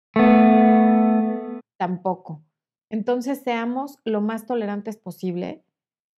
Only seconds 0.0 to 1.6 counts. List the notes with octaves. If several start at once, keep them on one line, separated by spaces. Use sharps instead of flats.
A3 B3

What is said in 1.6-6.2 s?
tampoco. Entonces seamos lo más tolerantes posible.